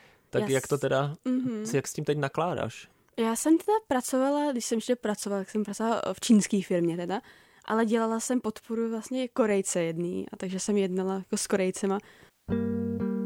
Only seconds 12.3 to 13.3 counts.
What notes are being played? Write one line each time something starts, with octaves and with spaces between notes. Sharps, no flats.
G2 G3 A#3
G3 A#3